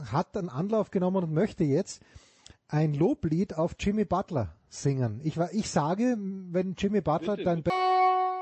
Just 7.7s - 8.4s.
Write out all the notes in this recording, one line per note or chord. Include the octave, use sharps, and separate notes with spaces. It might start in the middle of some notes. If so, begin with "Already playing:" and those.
Already playing: F#4